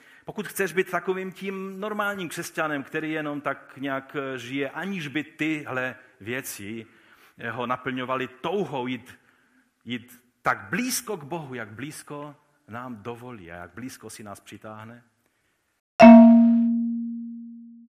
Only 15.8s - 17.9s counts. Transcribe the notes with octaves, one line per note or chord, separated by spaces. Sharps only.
A#3 E5 F5